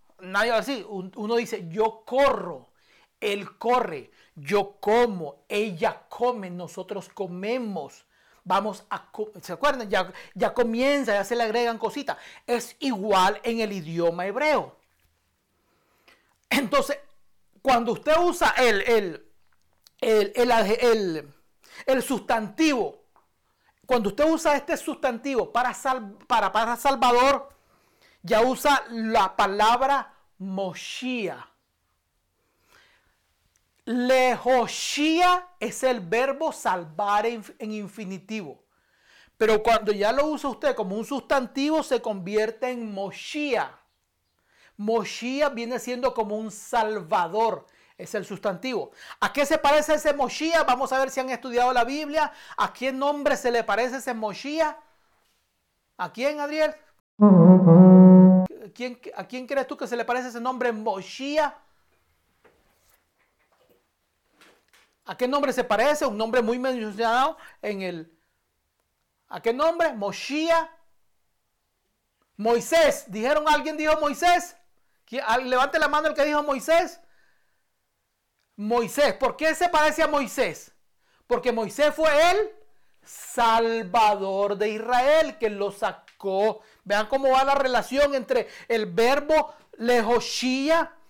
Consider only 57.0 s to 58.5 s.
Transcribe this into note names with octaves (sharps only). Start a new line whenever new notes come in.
G#3
F#3
E3
F#3
E3
F#3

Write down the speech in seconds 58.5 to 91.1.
¿Quién, ¿A quién crees tú que se le parece ese nombre Moshiach? ¿A qué nombre se parece? Un nombre muy mencionado en el... ¿A qué nombre? Moshiach. Moisés. ¿Dijeron alguien dijo Moisés? Levante la mano el que dijo Moisés. Moisés. ¿Por qué se parece a Moisés? Porque Moisés fue el Salvador de Israel que lo sacó. Vean cómo va la relación entre el verbo lejoshia